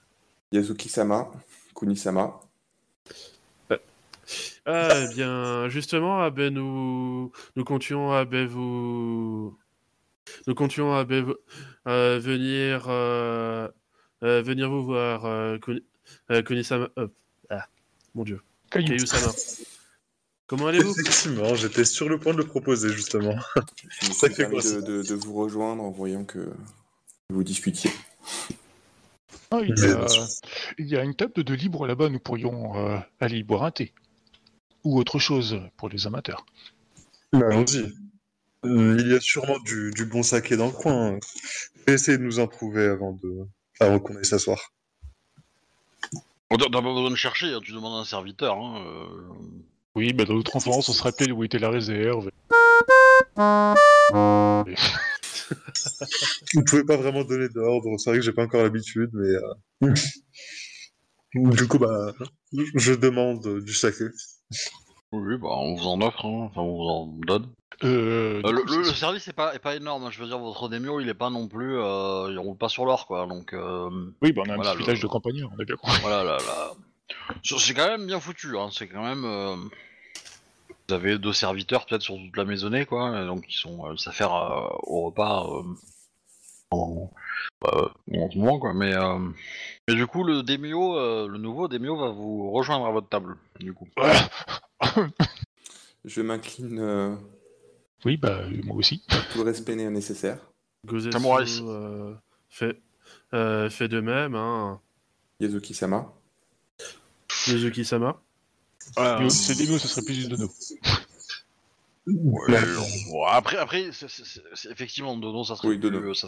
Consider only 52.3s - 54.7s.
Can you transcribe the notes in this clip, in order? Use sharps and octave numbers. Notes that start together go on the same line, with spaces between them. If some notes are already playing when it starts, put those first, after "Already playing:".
A#4
C5
G#3
D5
G#2